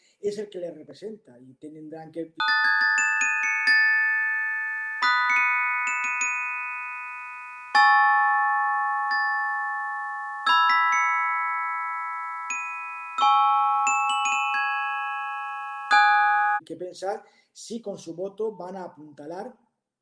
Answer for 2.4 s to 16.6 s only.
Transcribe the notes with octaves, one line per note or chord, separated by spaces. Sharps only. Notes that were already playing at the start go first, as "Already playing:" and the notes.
Already playing: A5 D#6 F#6
A6
G#6
A6
E7
D#7
C#7
A6
B5 D#6 F#6 B6
C#7
D#7
E7
D#7
D#7
G#5 C#6 E6 A6
A6
B5 E6 G#6
B6
C#7
D#7
G#5 C#6 E6
E7
F#7
D#7
E7
G#6
G#5 D#6 F#6 G#6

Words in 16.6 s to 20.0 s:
pensar si con su voto van a apuntalar